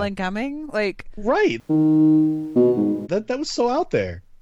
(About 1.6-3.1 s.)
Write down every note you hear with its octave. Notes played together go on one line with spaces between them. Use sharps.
D#3
B2
G#2